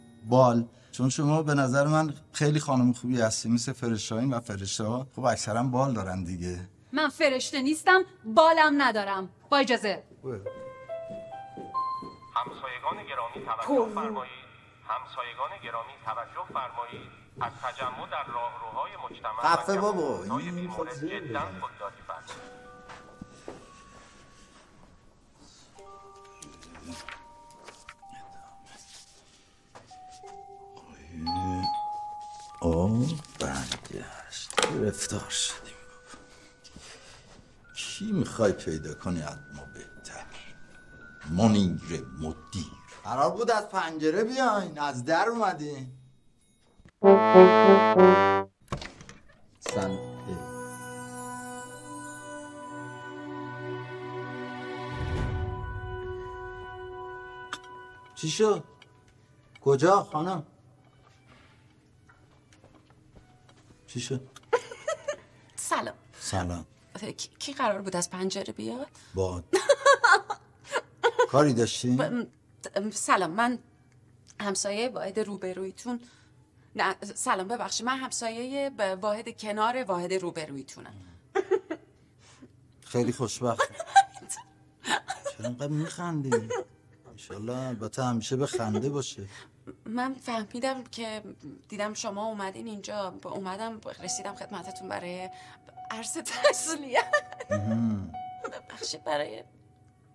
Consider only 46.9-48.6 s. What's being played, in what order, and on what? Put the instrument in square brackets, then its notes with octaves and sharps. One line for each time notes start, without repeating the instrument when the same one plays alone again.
[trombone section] A2 A3 [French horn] G3
[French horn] F#3
G3
[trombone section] G2 G3 [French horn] F#3